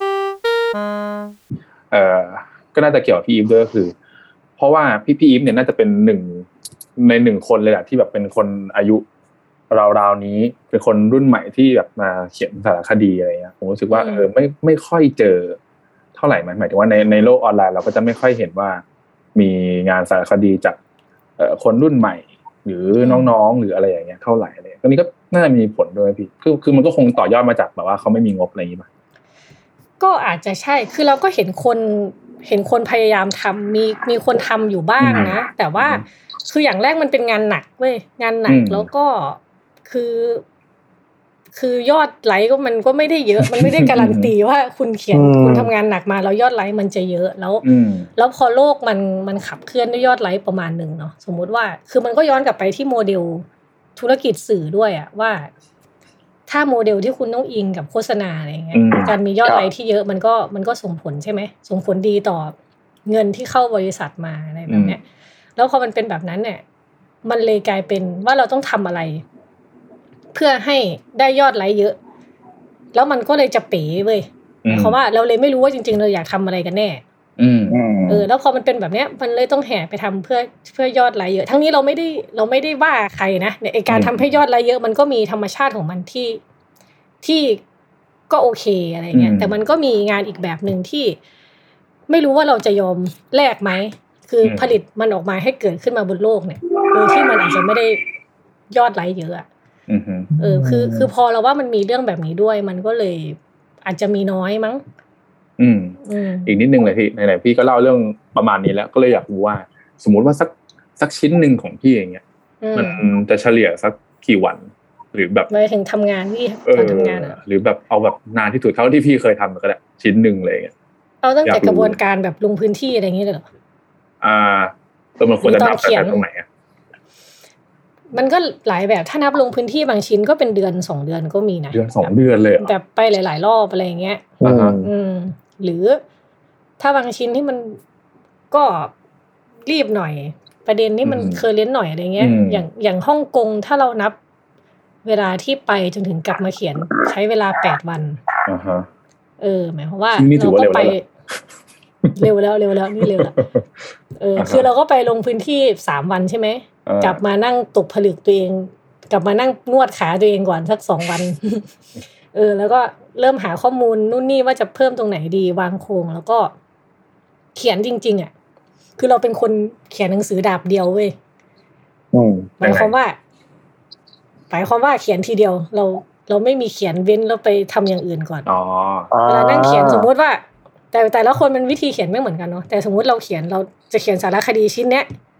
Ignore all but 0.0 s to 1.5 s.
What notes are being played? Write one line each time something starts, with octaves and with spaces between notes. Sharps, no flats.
G4
A#4
G#3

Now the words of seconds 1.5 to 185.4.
เอ่อก็น่าจะเกี่ยวกับพี่อีฟด้วยก็คือเพราะว่าพี่พี่อีฟเนี่ยน่าจะเป็นหนึ่งในหนึ่งคนเลยแหละที่แบบเป็นคนอายุราวๆนี้เป็นคนรุ่นใหม่ที่แบบมาเขียนสารคดีอะไรเงี้ยผมรู้สึกว่าอืมเออไม่ไม่ค่อยเจอเท่าไหร่หมายหมายถึงว่าในในโลกออนไลน์เราก็จะไม่ค่อยเห็นว่ามีงานสารคดีจากเอ่อคนรุ่นใหม่หรือน้องๆหรืออะไรอย่างเงี้ยเท่าไหร่อะไรเลยตรงนี้ก็น่าจะมีผลด้วยพี่คือคือมันก็คงต่อยอดมาจากแบบว่าเขาไม่มีงบอะไรอย่างงี้ป่ะก็อาจจะใช่คือเราก็เห็นคนเห็นคนพยายามทำมีมีคนทำอยู่บ้างนะ แต่ว่าคืออย่างแรกมันเป็นงานหนักเว้ยงานหนักอืมแล้วก็คือคือยอดไลค์ก็มันก็ไม่ได้เยอะ มันไม่ได้การันตีว่าคุณเขียนอืมคุณทำงานหนักมาแล้วยอดไลค์มันจะเยอะแล้วอืมแล้วพอโลกมันมันขับเคลื่อนด้วยยอดไลค์ประมาณหนึ่งเนาะสมมุติว่า คือมันก็ย้อนกลับไปที่โมเดลธุรกิจสื่อด้วยอะว่าถ้าโมเดลที่คุณต้องอิงกับโฆษณาอะไรอย่างเงี้ยอืมการมียอดครับไลค์ที่เยอะมันก็มันก็ส่งผลใช่ไหมส่งผลดีต่อเงินที่เข้าบริษัทมาอะไรแบบเนี้ยแล้วพอมันเป็นแบบนั้นเนี่ยมันเลยกลายเป็นว่าเราต้องทำอะไรเพื่อให้ได้ยอดไลค์เยอะแล้วมันก็เลยจะเป๋เว้ยหมายความว่าเราเลยไม่รู้ว่าจริง ๆ เราอยากทำอะไรกันแน่อืมอืมเออแล้วพอมันเป็นแบบเนี้ยมันเลยต้องแห่ไปทำเพื่อเพื่อยอดไลค์เยอะ ทั้งนี้เราไม่ได้เราไม่ได้ว่าใครนะในไอการอืมทำให้ยอดไลค์เยอะ มันก็มีธรรมชาติของมันที่ที่ก็โอเคอะไรเงี้ยแต่มันก็มีงานอีกแบบหนึ่งที่ไม่รู้ว่าเราจะยอมแลกไหมคือผลิตมันออกมาให้เกิดขึ้นมาบนโลกเนี่ยโดยที่มันอาจจะไม่ได้ยอดไลค์เยอะอะอืมอืมเออ คือ คือพอเราว่ามันมีเรื่องแบบนี้ด้วย มันก็เลยอาจจะมีน้อยมั้งอืมอืมอีกนิดนึงเลยพี่ไหนๆพี่ก็เล่าเรื่องประมาณนี้แล้วก็เลยอยากรู้ว่าสมมุติว่าสักสักชิ้นหนึ่งของพี่เองเนี่ยอืมมันจะเฉลี่ยสักกี่วันหรือแบบหมายถึงทำงานพี่เอตอนอทำงานอะหรือแบบเอาแบบนานที่สุดเท่าที่พี่เคยทำก็ได้ชิ้นหนึ่งอะไรอย่างเงี้ยเอาตั้งแต่อยากรู้กระบวนการแบบลงพื้นที่อะไรอย่างเงี้ยเลยเหรออ่าเออมันควรจะนับมีตอนเขียนแต่ตรงไหนอะมันก็หลายแบบถ้านับลงพื้นที่บางชิ้นก็เป็นเดือนสองเดือนก็มีนะเดือนสองเดือนเลยเหรอแบบไปหลาย ๆ รอบอะไรอย่างเงี้ยอ่าฮะอืมหรือถ้าบางชิ้นที่มันก็รีบหน่อย ประเด็นที่มัน current หน่อยอะไรเงี้ย อย่างอย่างฮ่องกงถ้าเรานับ เวลาที่ไปจนถึงกลับมาเขียนใช้เวลาแปดวันอ่าฮะเออ หมายความว่านี่ถือว่าก็ไปเร็วแล้วเหรอเร็วแล้วเร็วแล้วนี่เร็วแล้วเอออ่าฮะคือเราก็ไปลงพื้นที่สามวันใช่ไหมอ่ากลับมานั่งตกผลึกตัวเองกลับมานั่งนวดขาตัวเองก่อนสักสองวันเออ แล้วก็เริ่มหาข้อมูลนู่นนี่ว่าจะเพิ่มตรงไหนดีวางโครงแล้วก็เขียนจริง ๆอะคือเราเป็นคนเขียนหนังสือดาบเดียวเว้ยอืมหมายความว่าหมายความว่าเขียนทีเดียว เราเราไม่มีเขียนเว้นแล้วไปทำอย่างอื่นก่อนอ๋อเวลานั่งเขียนสมมุติว่าแต่แต่ละคนมันวิธีเขียนไม่เหมือนกันเนาะแต่สมมุติเราเขียนเราจะเขียนสารคดีชิ้นเนี้ย